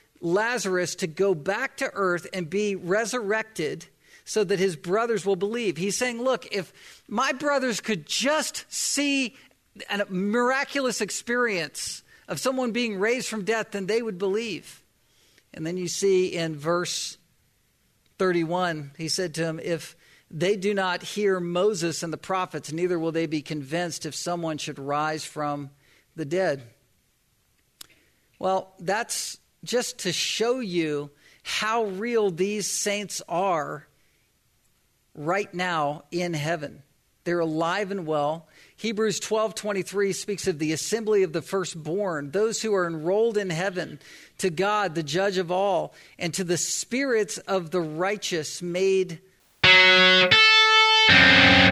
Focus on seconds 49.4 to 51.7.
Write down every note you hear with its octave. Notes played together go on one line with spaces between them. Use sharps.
F#3
A4
F#2 C4